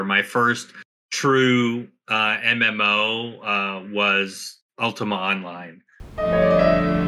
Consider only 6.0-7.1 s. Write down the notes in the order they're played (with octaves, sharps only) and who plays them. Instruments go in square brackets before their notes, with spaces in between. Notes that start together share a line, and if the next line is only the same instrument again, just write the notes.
[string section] G1 F2 D3 F3 A3 [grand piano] D#5
[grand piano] C#5
D5
D#5
E5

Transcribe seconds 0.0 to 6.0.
My first true uh, MMO uh, was Ultima Online.